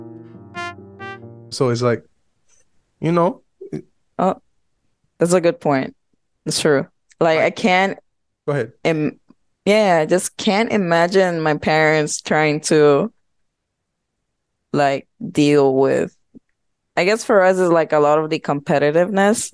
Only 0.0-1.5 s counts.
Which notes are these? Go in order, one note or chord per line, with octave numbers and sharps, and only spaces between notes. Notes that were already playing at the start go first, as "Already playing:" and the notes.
Already playing: A#2 E4
E3
G2
G2 F4
G3
A#2 G4
A#2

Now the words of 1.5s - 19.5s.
So it's like, you know, Oh, that's a good point it's true like i can't go ahead. Im- yeah, I just can't imagine my parents trying to like deal with. I guess for us is like a lot of the competitiveness.